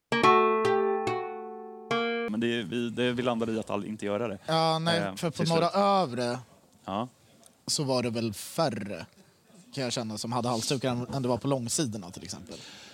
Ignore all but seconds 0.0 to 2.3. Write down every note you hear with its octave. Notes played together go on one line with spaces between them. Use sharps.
A#3
A3 F#4
G4
F#4
A#3